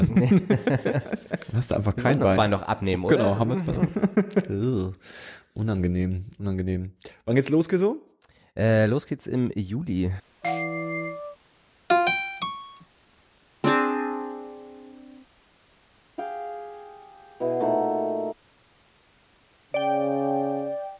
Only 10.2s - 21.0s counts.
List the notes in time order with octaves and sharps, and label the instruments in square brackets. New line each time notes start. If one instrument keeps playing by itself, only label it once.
[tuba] E3 [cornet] D5 [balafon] F5 F#5 [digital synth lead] C7
[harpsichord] F4
G5
C#6
[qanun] C4 D4 G#4 A5
[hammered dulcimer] G4 G#4 F5 G5
B2 E4 G#4
A#2 A3 D#4 F#5
[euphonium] C#3 [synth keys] D5 G5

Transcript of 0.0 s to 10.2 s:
Dann. dann hast du einfach kein Das Bein Bein. doch abnehmen, oder? Genau, haben wir es mal. unangenehm, unangenehm. Wann geht's los, so? Äh, los geht's im Juli.